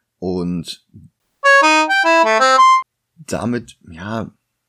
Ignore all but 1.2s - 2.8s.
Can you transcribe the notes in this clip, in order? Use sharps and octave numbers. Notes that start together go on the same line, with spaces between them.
C#5
D#4
G5
E4
A3
C4
C6